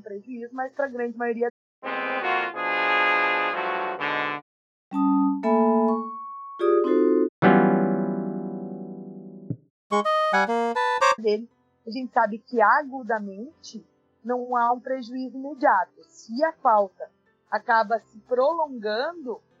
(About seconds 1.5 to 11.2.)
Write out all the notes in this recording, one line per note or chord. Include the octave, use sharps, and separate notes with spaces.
A1 G#3 B3 C4
F2 A#3 F4 F#4
B2 F3 D4 G#4
G2 F3 F#3 A3 F#4
G#2 B2 D3
G3 C#4 A5 D#6
A3 A#3 A4 E5 G#5 B5
C#6
F4 G4 G#4 D5 D#6
C4 D#4 F4 F#4 A4 C5
E3 F#3 G3 B3 C#4 F4
G#3 C#6
D#5
G3 F#5 G#5
A#3
B4 A5
C5 C#5 A#5 D6